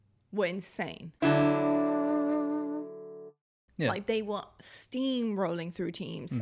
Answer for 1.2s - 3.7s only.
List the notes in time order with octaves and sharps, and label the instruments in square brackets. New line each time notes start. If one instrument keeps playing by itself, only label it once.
[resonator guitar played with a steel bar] D3 F#3 E4 [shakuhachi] D4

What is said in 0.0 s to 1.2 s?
were insane.